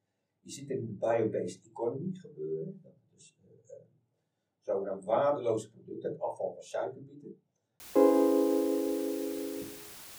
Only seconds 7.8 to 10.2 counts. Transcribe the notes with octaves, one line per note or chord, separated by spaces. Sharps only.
C#4 E4 G#4 B4 C5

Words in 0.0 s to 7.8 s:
Je ziet in de biobased economy gebeuren. Dat dus uh, zogenaamd waardeloze producten, het afval van suikerbieten,